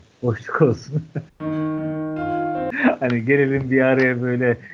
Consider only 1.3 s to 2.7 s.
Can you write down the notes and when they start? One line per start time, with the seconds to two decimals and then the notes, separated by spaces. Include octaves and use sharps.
1.40 D#3
1.78 D#3
2.16 F4
2.55 C4